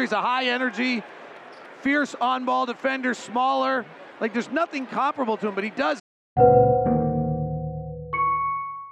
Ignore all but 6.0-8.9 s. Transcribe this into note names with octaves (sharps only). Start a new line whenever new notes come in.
C#2 A#2 C#3 B4 C5 F#5
D1 D#3 A#3
C#6 C#7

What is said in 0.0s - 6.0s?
He's a high-energy, fierce on-ball defender, smaller. Like there's nothing comparable to him, but he does.